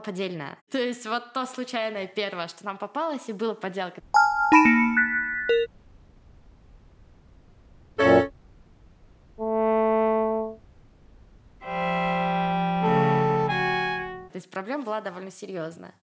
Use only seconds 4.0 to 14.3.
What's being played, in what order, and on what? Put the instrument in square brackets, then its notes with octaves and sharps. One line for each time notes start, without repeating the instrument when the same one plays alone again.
[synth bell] G#5 A5 F6
D#4 A5 B5 A#6 D7 E7
A#3 C#7
F#6 A6 B6
A#4
[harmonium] F#2 A#2 [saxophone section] C#4 A4
[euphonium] A3
[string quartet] F3 G3 [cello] C5 E5
[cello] C#3 A3 [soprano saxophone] A4
[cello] F#4 [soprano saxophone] G#5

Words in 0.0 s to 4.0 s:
поддельная. То есть вот то случайное первое, что нам попалось, и было подделка.